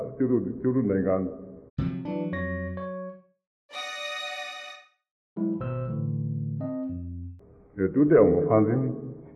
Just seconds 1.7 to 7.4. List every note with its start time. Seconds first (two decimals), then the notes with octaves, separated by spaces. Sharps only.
1.78 C3 F3 F#3
2.05 E3 F#3 D4
2.32 F2 C#5 A#6
2.77 C#5
3.72 D5 F#5 D#6 A#6
5.36 E3 F#3 G#3 E4
5.59 G#1 B2 C5 E6
5.87 A2 D3 E3 A3
6.60 C4 D#5
6.89 F2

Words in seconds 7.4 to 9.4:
တိုးတက်အောင်ဖန်ဆင်း